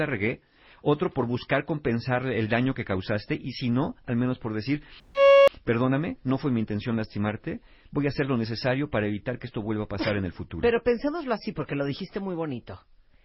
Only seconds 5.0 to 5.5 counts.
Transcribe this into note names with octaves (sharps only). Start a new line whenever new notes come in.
C#5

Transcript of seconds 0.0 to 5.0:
regué, otro por buscar compensar el daño que causaste, y si no, al menos por decir,